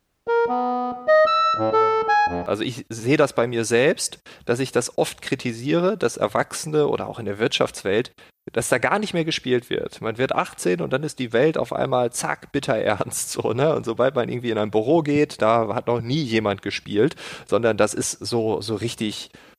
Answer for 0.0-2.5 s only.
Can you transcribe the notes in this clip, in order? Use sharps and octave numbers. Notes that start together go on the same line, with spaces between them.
A#4
B3
D#5
E6
A2
A4
G#5
F2